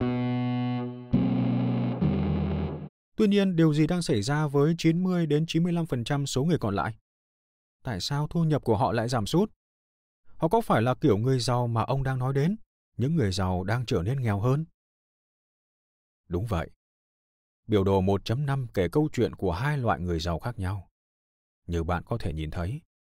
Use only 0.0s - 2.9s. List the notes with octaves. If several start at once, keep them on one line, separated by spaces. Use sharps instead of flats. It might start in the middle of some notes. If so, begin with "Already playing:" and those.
B2
B2 F#3 A#3 C4
E2 D3 D#3 G3